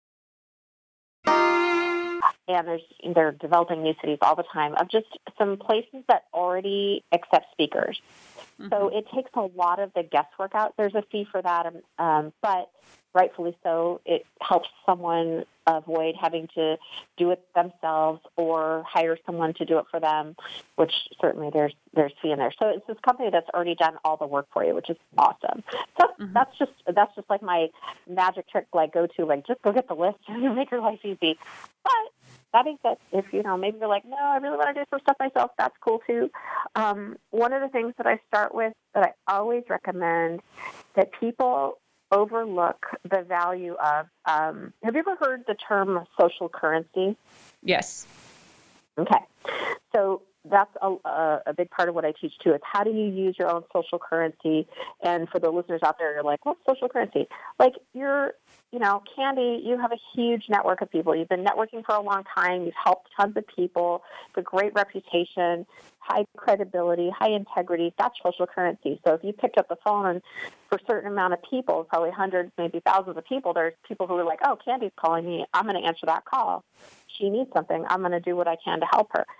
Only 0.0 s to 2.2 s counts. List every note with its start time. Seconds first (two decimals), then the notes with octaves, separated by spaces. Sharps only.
1.27 D#4 F4 G4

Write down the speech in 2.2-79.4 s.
and there's they're developing new cities all the time of just some places that already accept speakers. Mm-hmm. So it takes a lot of the guesswork out. There's a fee for that, um, um but rightfully so, it helps someone avoid having to do it themselves or hire someone to do it for them, which certainly there's there's fee in there. So it's this company that's already done all the work for you, which is awesome. So mm-hmm. that's just that's just like my magic trick, like go to like just go get the list and make your life easy. But that being said, if you know maybe you're like, no, I really want to do some stuff myself, that's cool too. Um, one of the things that I start with that I always recommend that people overlook the value of. Um, have you ever heard the term social currency? Yes. Okay. So that's a, a, a, big part of what I teach too. Is how do you use your own social currency? And for the listeners out there, you're like, what's social currency? Like you're, you know, Candy, you have a huge network of people. You've been networking for a long time. You've helped tons of people. The great reputation, high credibility, high integrity. That's social currency. So if you picked up the phone and for a certain amount of people, probably hundreds, maybe thousands of people, there's people who are like, oh, Candy's calling me. I'm going to answer that call she needs something, I'm going to do what I can to help her.